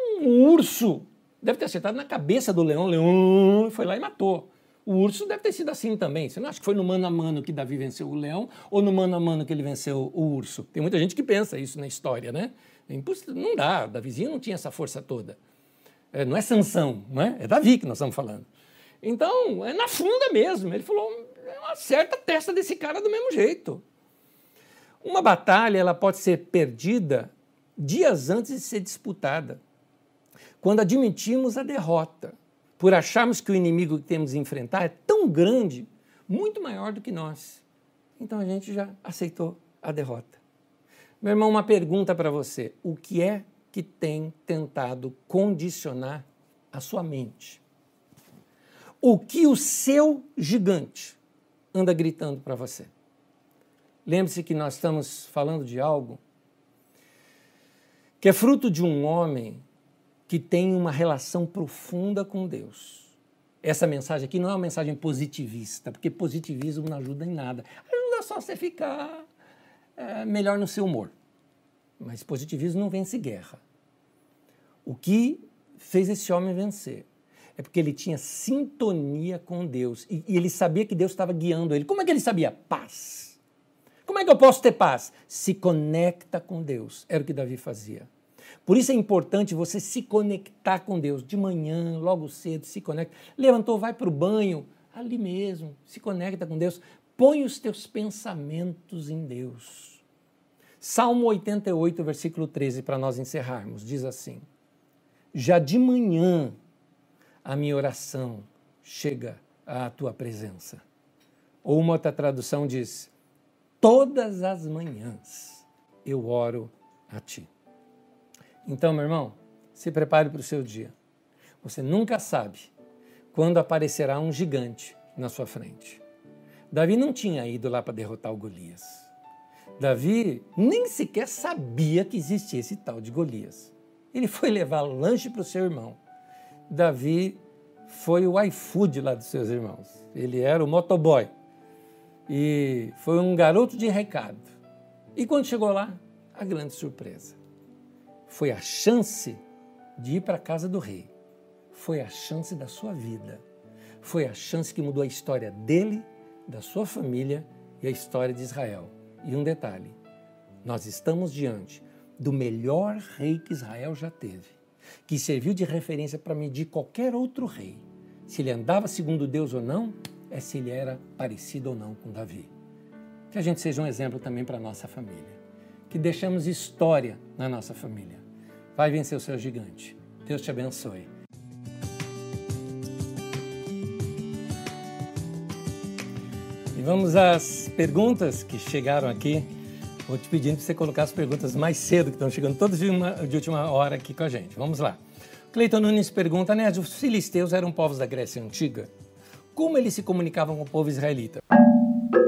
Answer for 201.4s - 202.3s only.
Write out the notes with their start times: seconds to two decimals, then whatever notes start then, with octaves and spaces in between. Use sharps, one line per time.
201.50 F3 G#3 A#3 B3 D5 F#5
202.13 F4 F#4 G#4 B4 C5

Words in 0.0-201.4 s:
um urso. deve ter acertado na cabeça do leão, o leão foi lá e matou. O urso deve ter sido assim também. Você não acha que foi no mano a mano que Davi venceu o leão ou no mano a mano que ele venceu o urso? Tem muita gente que pensa isso na história, né? É não dá, Davizinho não tinha essa força toda. É, não é Sansão, não é? É Davi que nós estamos falando. Então, é na funda mesmo. Ele falou, acerta a testa desse cara do mesmo jeito. Uma batalha ela pode ser perdida dias antes de ser disputada. Quando admitimos a derrota, por acharmos que o inimigo que temos que enfrentar é tão grande, muito maior do que nós. Então a gente já aceitou a derrota. Meu irmão, uma pergunta para você: o que é que tem tentado condicionar a sua mente? O que o seu gigante anda gritando para você? Lembre-se que nós estamos falando de algo que é fruto de um homem que tem uma relação profunda com Deus. Essa mensagem aqui não é uma mensagem positivista, porque positivismo não ajuda em nada. Ajuda só você ficar é, melhor no seu humor. Mas positivismo não vence guerra. O que fez esse homem vencer é porque ele tinha sintonia com Deus e, e ele sabia que Deus estava guiando ele. Como é que ele sabia? Paz. Como é que eu posso ter paz? Se conecta com Deus. Era o que Davi fazia. Por isso é importante você se conectar com Deus. De manhã, logo cedo, se conecta. Levantou, vai para o banho, ali mesmo, se conecta com Deus. Põe os teus pensamentos em Deus. Salmo 88, versículo 13, para nós encerrarmos, diz assim: Já de manhã a minha oração chega à tua presença. Ou uma outra tradução diz: todas as manhãs eu oro a ti. Então, meu irmão, se prepare para o seu dia. Você nunca sabe quando aparecerá um gigante na sua frente. Davi não tinha ido lá para derrotar o Golias. Davi nem sequer sabia que existia esse tal de Golias. Ele foi levar lanche para o seu irmão. Davi foi o iFood lá dos seus irmãos. Ele era o motoboy e foi um garoto de recado. E quando chegou lá, a grande surpresa. Foi a chance de ir para a casa do rei. Foi a chance da sua vida. Foi a chance que mudou a história dele, da sua família e a história de Israel. E um detalhe: nós estamos diante do melhor rei que Israel já teve, que serviu de referência para medir qualquer outro rei. Se ele andava segundo Deus ou não, é se ele era parecido ou não com Davi. Que a gente seja um exemplo também para a nossa família. Que deixamos história na nossa família. Vai vencer o seu gigante. Deus te abençoe. E vamos às perguntas que chegaram aqui. Vou te pedindo para você colocar as perguntas mais cedo, que estão chegando todas de, uma, de última hora aqui com a gente. Vamos lá. Cleiton Nunes pergunta, né? Os filisteus eram povos da Grécia Antiga? Como eles se comunicavam com o povo israelita?